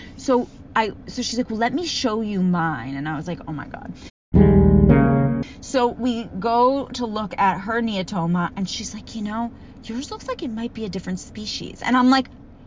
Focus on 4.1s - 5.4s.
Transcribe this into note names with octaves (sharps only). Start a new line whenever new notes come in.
A#1 D#2 G3 G#3
C#3 A#3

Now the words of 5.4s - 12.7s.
So we go to look at her neotoma, and she's like, you know, yours looks like it might be a different species, and I'm like,